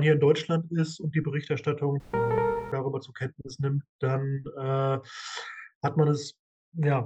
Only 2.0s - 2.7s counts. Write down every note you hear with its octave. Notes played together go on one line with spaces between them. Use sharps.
A#2 G3 A#4
A4
A#4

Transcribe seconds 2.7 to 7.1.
darüber zur Kenntnis nimmt, dann äh, hat man es ja